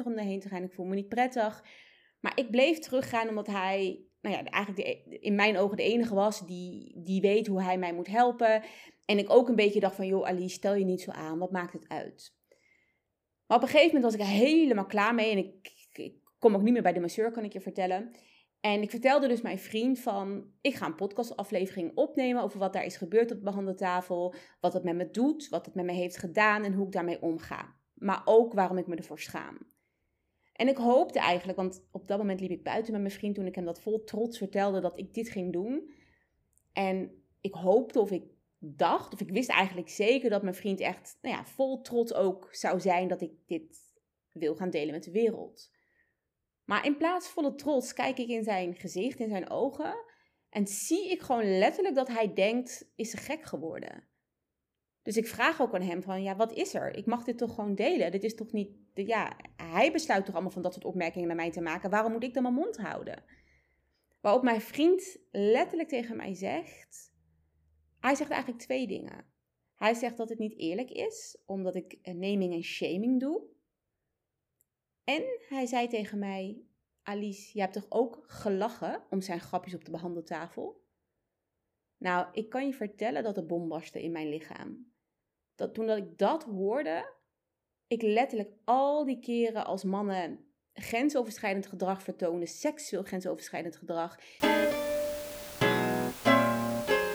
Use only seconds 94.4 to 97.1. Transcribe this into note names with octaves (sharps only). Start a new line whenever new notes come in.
A3 B3 D4 D#4 G#4
D5
B2 E3 F#3 G#3 D#4
A#2 G3 A#3 C4 C#5 E5
F#3 G#4 A4 C5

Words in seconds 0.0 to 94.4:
om daarheen te gaan, ik voel me niet prettig. Maar ik bleef teruggaan omdat hij, nou ja, eigenlijk de, in mijn ogen de enige was die, die weet hoe hij mij moet helpen. En ik ook een beetje dacht van, joh Ali, stel je niet zo aan, wat maakt het uit? Maar op een gegeven moment was ik helemaal klaar mee en ik, ik kom ook niet meer bij de masseur, kan ik je vertellen. En ik vertelde dus mijn vriend van, ik ga een podcastaflevering opnemen over wat daar is gebeurd op de behandeltafel, wat het met me doet, wat het met me heeft gedaan en hoe ik daarmee omga. Maar ook waarom ik me ervoor schaam. En ik hoopte eigenlijk, want op dat moment liep ik buiten met mijn vriend toen ik hem dat vol trots vertelde dat ik dit ging doen. En ik hoopte of ik dacht, of ik wist eigenlijk zeker dat mijn vriend echt nou ja, vol trots ook zou zijn dat ik dit wil gaan delen met de wereld. Maar in plaats van volle trots kijk ik in zijn gezicht, in zijn ogen en zie ik gewoon letterlijk dat hij denkt, is ze gek geworden? Dus ik vraag ook aan hem van, ja, wat is er? Ik mag dit toch gewoon delen? Dit is toch niet, ja, hij besluit toch allemaal van dat soort opmerkingen naar mij te maken. Waarom moet ik dan mijn mond houden? Waarop mijn vriend letterlijk tegen mij zegt, hij zegt eigenlijk twee dingen. Hij zegt dat het niet eerlijk is, omdat ik naming en shaming doe. En hij zei tegen mij, Alice, je hebt toch ook gelachen om zijn grapjes op de behandeltafel? Nou, ik kan je vertellen dat de bom barstte in mijn lichaam. Dat toen dat ik dat hoorde, ik letterlijk al die keren als mannen grensoverschrijdend gedrag vertonen, seksueel grensoverschrijdend gedrag,